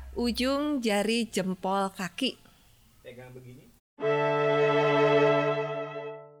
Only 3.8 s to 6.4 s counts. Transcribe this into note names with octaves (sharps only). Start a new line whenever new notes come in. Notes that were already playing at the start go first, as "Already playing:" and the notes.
D3 A4 E5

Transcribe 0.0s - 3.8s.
ujung jari jempol kaki? Pegang begini.